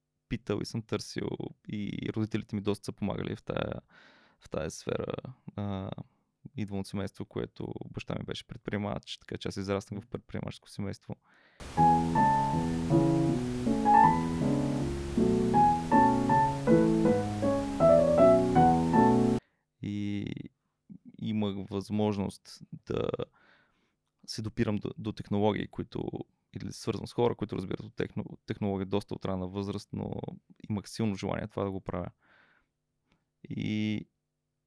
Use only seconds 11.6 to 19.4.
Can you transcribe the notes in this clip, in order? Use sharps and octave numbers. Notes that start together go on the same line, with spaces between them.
E2 G#5
C#3 G#3 A5
E2
C#3 E3
B2
A3 C#4
G#5
A5
E2 B5
C#3 G#3 B3 D4
C#2
B2 F#3 A3
E2 G#5
B2 A3 C#4 A5
C#3 A5
E3 A3 B4
G#2 B4
G#3 C#4 C#5
E2 E5
D5
C#5
D5
B2 F#3 C#4 E5
E2 F#5
B2 A3 C#4 A5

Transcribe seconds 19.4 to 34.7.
И имах възможност да се допирам до, до технологии, които или свързан с хора, които разбират от техно, технология доста от рана възраст, но имах силно желание това да го правя. И